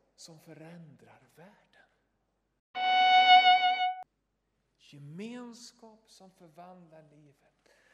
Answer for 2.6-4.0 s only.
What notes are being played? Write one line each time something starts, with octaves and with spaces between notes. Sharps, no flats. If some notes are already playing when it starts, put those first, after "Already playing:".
F#5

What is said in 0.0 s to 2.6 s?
som förändrar världen.